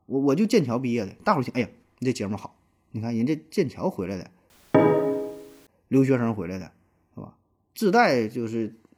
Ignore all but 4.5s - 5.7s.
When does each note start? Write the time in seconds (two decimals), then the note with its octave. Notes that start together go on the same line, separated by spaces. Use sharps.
4.74 C#4 D#4 E4 G#4 B4 D#5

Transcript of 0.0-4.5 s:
我我就剑桥毕业的，大伙儿听，哎呀，你这节目好，你看人家剑桥回来的